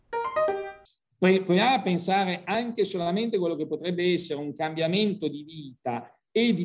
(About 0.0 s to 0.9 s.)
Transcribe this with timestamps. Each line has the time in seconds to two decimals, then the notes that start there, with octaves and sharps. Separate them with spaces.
0.13 A#4
0.24 C6
0.36 D#5
0.48 G4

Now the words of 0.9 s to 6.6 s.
Proviamo a pensare anche solamente quello che potrebbe essere un cambiamento di vita e di